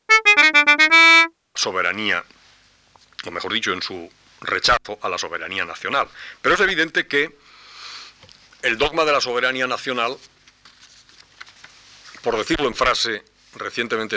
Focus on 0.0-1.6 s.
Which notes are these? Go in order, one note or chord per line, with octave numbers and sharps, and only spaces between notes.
A4
G#4
D4
D#4
D4
D4
D#4
E4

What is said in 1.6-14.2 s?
soberanía, o mejor dicho, en su rechazo a la soberanía nacional. Pero es evidente que el dogma de la soberanía nacional, por decirlo en frase recientemente